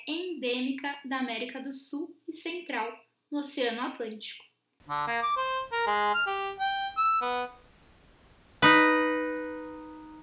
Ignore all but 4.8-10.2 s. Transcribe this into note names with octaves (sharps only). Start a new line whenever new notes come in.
D3
A#3
D6
C5
A#4
G#3
F6
G4
G5
E6
B3
D#4 B4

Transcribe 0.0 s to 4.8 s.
endêmica da América do Sul e Central, no Oceano Atlântico.